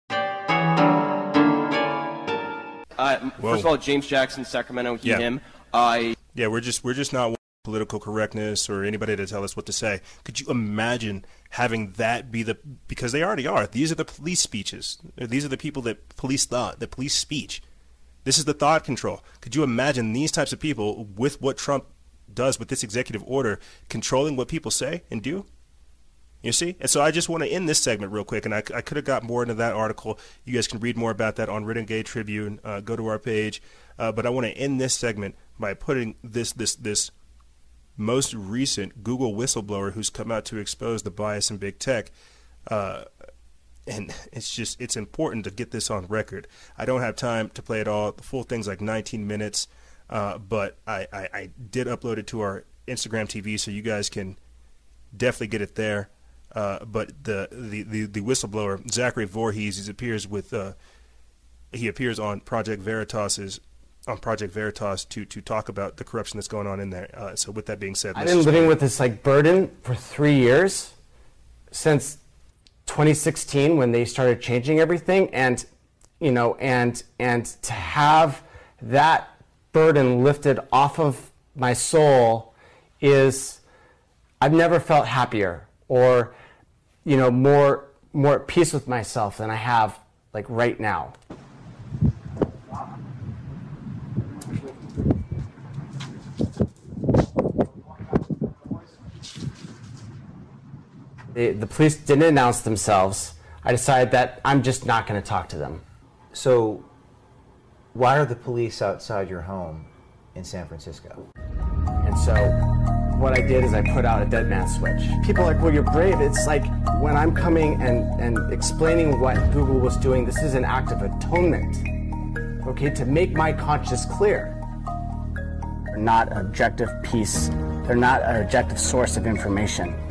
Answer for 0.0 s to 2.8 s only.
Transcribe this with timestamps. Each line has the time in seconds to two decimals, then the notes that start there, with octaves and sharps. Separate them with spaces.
0.10 G4 C5 D5 G5
0.48 E3 G#4 C#5 E5 F#5
0.77 D3 F#3 G3 A#3 C4
1.34 D3 D#3 A#3 E4 F4 E5
1.71 E4 A#4 C#5 D5 G#5
2.27 A#4 A5